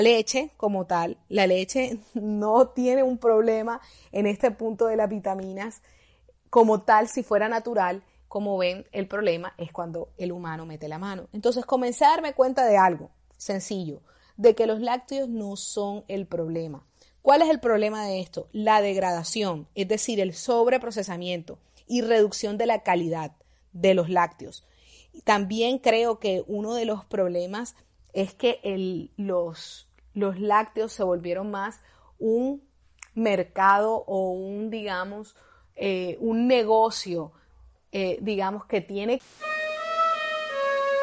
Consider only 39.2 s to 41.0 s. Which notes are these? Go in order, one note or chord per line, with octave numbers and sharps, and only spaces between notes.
D#5
E5
D#5
C#5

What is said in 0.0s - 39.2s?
leche como tal, la leche no tiene un problema en este punto de las vitaminas como tal si fuera natural. Como ven, el problema es cuando el humano mete la mano. Entonces comencé a darme cuenta de algo sencillo, de que los lácteos no son el problema. ¿Cuál es el problema de esto? La degradación, es decir, el sobreprocesamiento y reducción de la calidad de los lácteos. También creo que uno de los problemas es que los, lácteos se volvieron más un mercado o un, digamos, eh, un negocio eh, digamos, que tiene